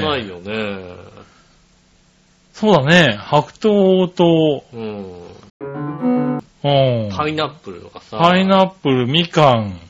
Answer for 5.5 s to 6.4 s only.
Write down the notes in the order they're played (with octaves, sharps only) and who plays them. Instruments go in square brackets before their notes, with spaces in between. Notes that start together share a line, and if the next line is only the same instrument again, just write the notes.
[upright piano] C#3
D3
E3
[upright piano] F#3 [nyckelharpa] B3
[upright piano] D3